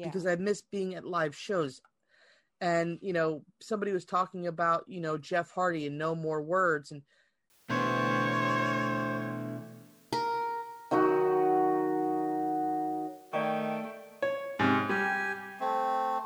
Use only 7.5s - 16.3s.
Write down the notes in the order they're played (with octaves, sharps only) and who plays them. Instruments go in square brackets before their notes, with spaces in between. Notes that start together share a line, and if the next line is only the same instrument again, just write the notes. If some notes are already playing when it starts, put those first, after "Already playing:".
[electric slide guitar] B2 E3 B3 [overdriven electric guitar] A3 D4 [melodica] C5 [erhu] C#5
[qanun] A#4
[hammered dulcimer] D#3 F#3 D#4 F#4
[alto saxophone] D#3 [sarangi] A3 [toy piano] D5 F5 C#6 [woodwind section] G5
[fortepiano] C#5
[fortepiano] G#2 C3 [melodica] C#4
[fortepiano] G3 [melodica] G4 G#5
[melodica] A3 C4